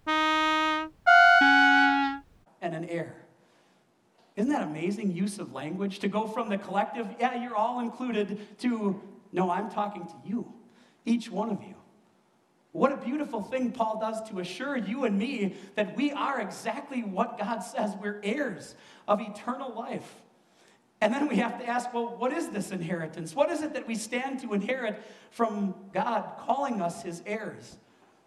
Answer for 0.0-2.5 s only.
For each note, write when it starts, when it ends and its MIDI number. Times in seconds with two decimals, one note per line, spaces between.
0.08 0.83 63
1.07 1.40 77
1.07 2.02 78
1.41 2.14 61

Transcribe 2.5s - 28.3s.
and an heir. Isn't that amazing use of language? To go from the collective, yeah, you're all included, to, no, I'm talking to you, each one of you. What a beautiful thing Paul does to assure you and me that we are exactly what God says. We're heirs of eternal life. And then we have to ask, well, what is this inheritance? What is it that we stand to inherit from God calling us his heirs?